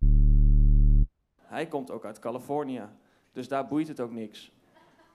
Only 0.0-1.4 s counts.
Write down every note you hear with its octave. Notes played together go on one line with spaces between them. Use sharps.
D1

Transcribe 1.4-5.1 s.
hij komt ook uit Californië, dus daar boeit het ook niks.